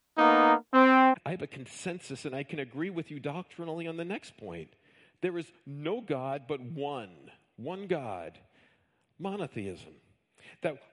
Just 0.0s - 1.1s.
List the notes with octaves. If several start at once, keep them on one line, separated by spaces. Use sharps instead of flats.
A#3 B3 D#4
C4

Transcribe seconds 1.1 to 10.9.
I have a consensus and I can agree with you doctrinally on the next point. There is no God but one, one God, monotheism. That